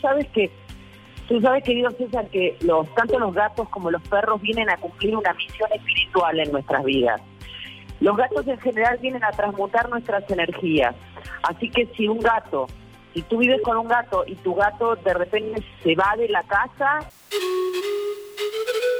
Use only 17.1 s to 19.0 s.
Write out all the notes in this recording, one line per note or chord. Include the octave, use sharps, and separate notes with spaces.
G#4
F#4
F#4
G#4
G#4
A4
B4
A4
B4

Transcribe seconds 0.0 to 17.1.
sabes que, tú sabes, querido César, que los, tanto los gatos como los perros vienen a cumplir una misión espiritual en nuestras vidas. Los gatos en general vienen a transmutar nuestras energías. Así que si un gato, si tú vives con un gato y tu gato de repente se va de la casa,